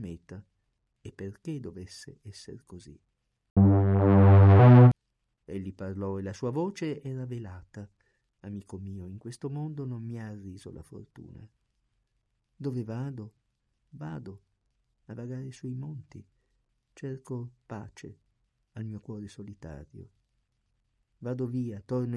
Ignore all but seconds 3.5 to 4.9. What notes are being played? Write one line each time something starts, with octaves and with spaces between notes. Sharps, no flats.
G2
B2